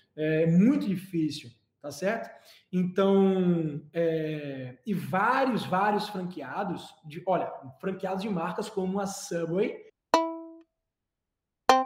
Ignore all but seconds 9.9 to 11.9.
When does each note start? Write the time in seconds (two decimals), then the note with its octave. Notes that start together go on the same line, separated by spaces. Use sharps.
10.14 E4
11.69 C4